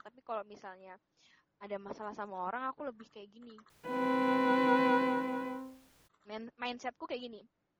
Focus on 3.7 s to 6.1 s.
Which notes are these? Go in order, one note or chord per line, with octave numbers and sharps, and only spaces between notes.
C4 B4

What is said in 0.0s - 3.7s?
Tapi kalau misalnya ada masalah sama orang aku lebih kayak gini.